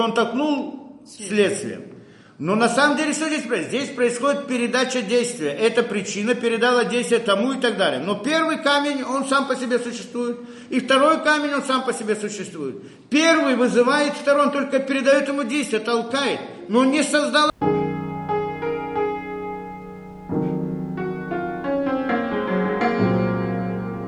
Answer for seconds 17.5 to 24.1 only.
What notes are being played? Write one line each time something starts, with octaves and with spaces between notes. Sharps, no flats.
F#2 D#3 G#3 G#4
G#4
A#4
G#4
F2 D#3 F#3
F#4
F4
C#4
C4
A#3
G#3
F#3
G#3
A#3
C2 A#2 F#3 C4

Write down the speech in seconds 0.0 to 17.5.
он толкнул, следствием. Но на самом деле что здесь происходит? Здесь происходит передача действия. Эта причина передала действие тому и так далее. Но первый камень, он сам по себе существует. И второй камень, он сам по себе существует. Первый вызывает второй, он только передает ему действие, толкает. Но он не создал